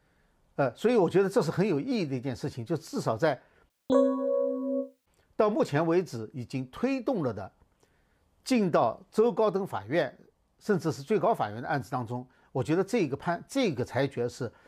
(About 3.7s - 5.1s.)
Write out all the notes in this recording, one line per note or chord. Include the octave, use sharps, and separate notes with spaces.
C4 B4 C#5